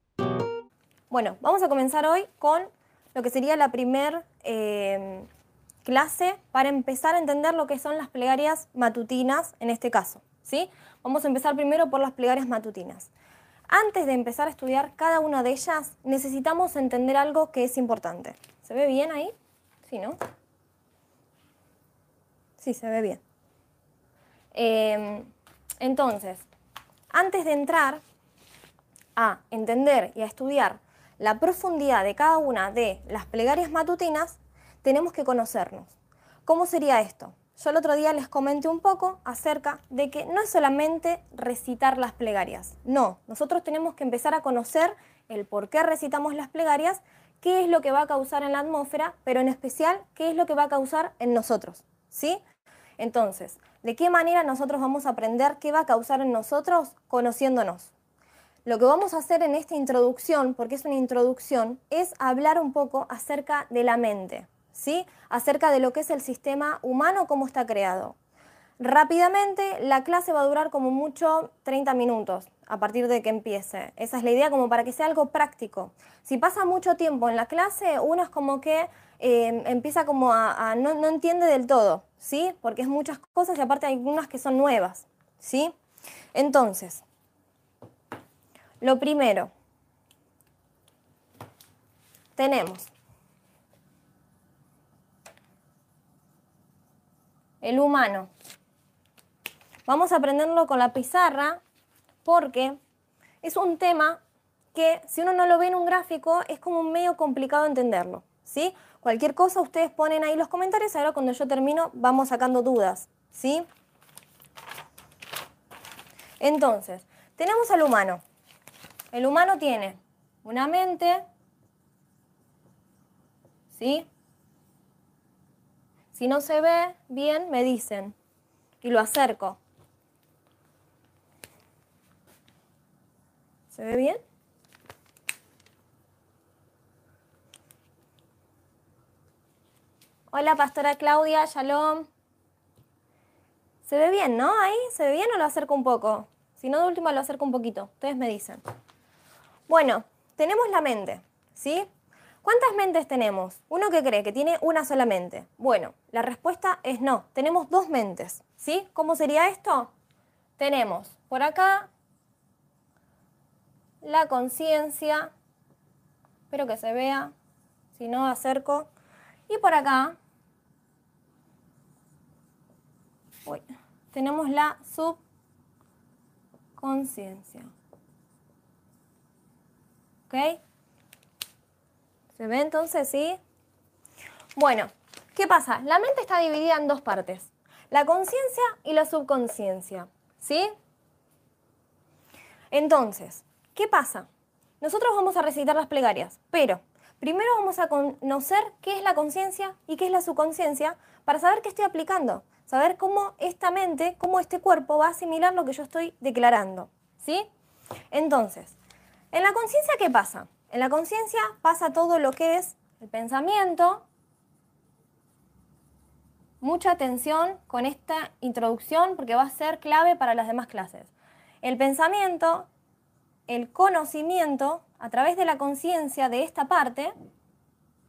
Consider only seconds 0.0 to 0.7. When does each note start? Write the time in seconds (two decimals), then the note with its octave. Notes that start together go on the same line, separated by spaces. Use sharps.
0.19 E2 B2 F#3 G4
0.40 A#4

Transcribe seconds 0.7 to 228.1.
bueno, vamos a comenzar hoy con lo que sería la primer em, clase para empezar a entender lo que son las plegarias matutinas en este caso. ¿sí? Vamos a empezar primero por las plegarias matutinas. Antes de empezar a estudiar cada una de ellas, necesitamos entender algo que es importante. ¿Se ve bien ahí? Sí, ¿no? Sí, se ve bien. Em, entonces, antes de entrar a entender y a estudiar la profundidad de cada una de las plegarias matutinas, tenemos que conocernos. ¿Cómo sería esto? Yo el otro día les comenté un poco acerca de que no es solamente recitar las plegarias, no, nosotros tenemos que empezar a conocer el por qué recitamos las plegarias, qué es lo que va a causar en la atmósfera, pero en especial qué es lo que va a causar en nosotros, ¿sí? Entonces, ¿de qué manera nosotros vamos a aprender qué va a causar en nosotros conociéndonos? Lo que vamos a hacer en esta introducción, porque es una introducción, es hablar un poco acerca de la mente. ¿sí? acerca de lo que es el sistema humano, cómo está creado. Rápidamente, la clase va a durar como mucho 30 minutos a partir de que empiece. Esa es la idea como para que sea algo práctico. Si pasa mucho tiempo en la clase, uno es como que eh, empieza como a, no, no, entiende del todo, ¿sí? Porque es muchas cosas y aparte hay algunas que son nuevas, ¿sí? Entonces, lo primero, tenemos el humano. Vamos a aprenderlo con la pizarra porque es un tema que si uno no lo ve en un gráfico es como medio complicado entenderlo. ¿sí? Cualquier cosa ustedes ponen ahí los comentarios, ahora cuando yo termino vamos sacando dudas. ¿sí? Entonces, tenemos al humano. El humano tiene una mente, ¿sí? Si no se ve bien, me dicen y lo acerco. ¿Se ve bien? Hola, pastora Claudia, shalom. ¿Se ve bien, no? Ahí, ¿se ve bien o lo acerco un poco? Si no, de última lo acerco un poquito. Ustedes me dicen. Bueno, tenemos la mente, ¿sí? ¿Cuántas mentes tenemos? Uno que cree que tiene una sola mente. Bueno, la respuesta es no. Tenemos dos mentes. ¿Sí? ¿Cómo sería esto? Tenemos por acá la conciencia. Espero que se vea. Si no, acerco. Y por acá tenemos la subconsciencia. ¿Ok? ¿Se ve entonces, sí? Bueno, ¿qué pasa? La mente está dividida en dos partes. La conciencia y la subconsciencia. ¿Sí? Entonces, ¿qué pasa? Nosotros vamos a recitar las plegarias, pero primero vamos a conocer qué es la conciencia y qué es la subconsciencia para saber qué estoy aplicando, saber cómo esta mente, cómo este cuerpo va a asimilar lo que yo estoy declarando. ¿Sí? Entonces, en la conciencia, ¿qué pasa? En la conciencia pasa todo lo que es el pensamiento. Mucha atención con esta introducción porque va a ser clave para las demás clases. El pensamiento, el conocimiento, a través de la conciencia de esta parte,